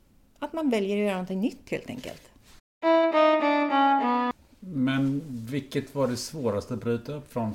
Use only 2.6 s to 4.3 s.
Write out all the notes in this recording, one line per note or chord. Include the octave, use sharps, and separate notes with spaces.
E4
D#4
D4
C#4
B3